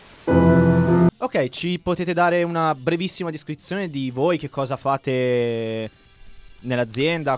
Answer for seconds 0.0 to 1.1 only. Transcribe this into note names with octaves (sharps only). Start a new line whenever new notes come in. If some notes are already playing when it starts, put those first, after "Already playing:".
F2 C3 E3 B4
C3 F3